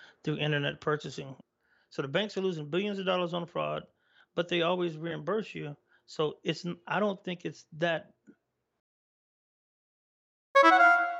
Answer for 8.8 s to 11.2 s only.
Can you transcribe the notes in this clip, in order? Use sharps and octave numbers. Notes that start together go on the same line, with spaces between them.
C#5
E4
F#5
F5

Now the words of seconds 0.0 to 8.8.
through internet purchasing. So the banks are losing billions of dollars on fraud, but they always reimburse you. So it's I don't think it's that